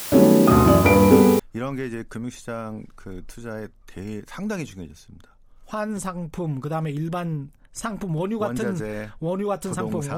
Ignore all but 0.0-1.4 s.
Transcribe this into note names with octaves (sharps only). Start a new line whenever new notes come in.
D#3 F#3 G3 A3 B3 C#4
D2 B2 D#6
F#2 E3 D5
D#1 G2 B4 D7
G3 B3 G#4 A4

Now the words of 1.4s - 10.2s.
이런 게 이제 금융시장 그 투자에 대해 상당히 중요해졌습니다. 환상품, 그다음에 일반 상품 원유 같은 원자재, 원유 같은 부동산,